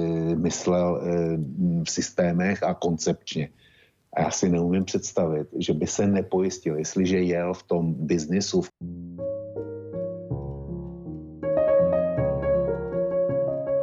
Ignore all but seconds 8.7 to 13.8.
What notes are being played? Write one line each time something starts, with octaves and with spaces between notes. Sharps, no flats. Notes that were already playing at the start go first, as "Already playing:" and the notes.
F2
G#2 C#5
G#2 A#4
F3 C#5
C#2
F3
D#2
D#3 C#5
D#5
C#5
F2
D#5
C#2 C#5
C#5
F3
A#4
F3 C#5
C#5
C#3 C#5
D#5
C#5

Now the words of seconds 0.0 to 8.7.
myslel v systémech a koncepčně. A já si neumím představit, že by se nepojistil, jestliže jel v tom biznisu, v